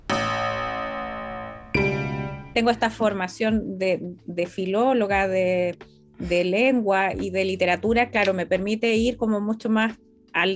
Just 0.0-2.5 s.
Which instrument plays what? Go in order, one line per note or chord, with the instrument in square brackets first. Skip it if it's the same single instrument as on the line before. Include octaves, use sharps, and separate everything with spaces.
[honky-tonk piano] A1
[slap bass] C#2 B2 [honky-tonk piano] G3 D7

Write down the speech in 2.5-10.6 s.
tengo esta formación de, de filóloga, de de lengua y de literatura, claro, me permite ir como mucho más al